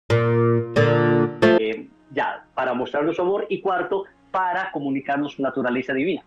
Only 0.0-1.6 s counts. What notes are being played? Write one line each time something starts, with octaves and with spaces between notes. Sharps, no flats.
A#2
A#2 D3
F3 A3